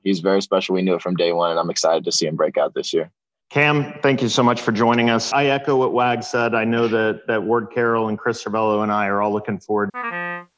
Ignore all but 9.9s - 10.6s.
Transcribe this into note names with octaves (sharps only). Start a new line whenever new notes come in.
B3
A#3
F3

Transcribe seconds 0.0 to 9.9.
He's very special. We knew it from day one, and I'm excited to see him break out this year. Cam, thank you so much for joining us. I echo what Wag said. I know that that Ward Carroll and Chris Cervello and I are all looking forward